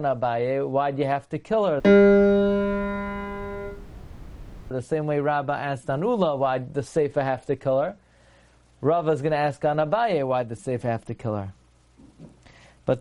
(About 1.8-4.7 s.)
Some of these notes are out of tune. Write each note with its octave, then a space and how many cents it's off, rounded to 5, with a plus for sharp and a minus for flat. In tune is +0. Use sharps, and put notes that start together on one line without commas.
G3 +40